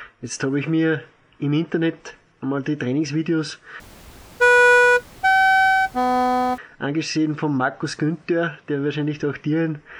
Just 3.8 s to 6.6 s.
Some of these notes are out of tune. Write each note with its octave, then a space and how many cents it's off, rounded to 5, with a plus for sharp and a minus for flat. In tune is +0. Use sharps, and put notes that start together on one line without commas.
B4 -15
G5 -45
B3 +30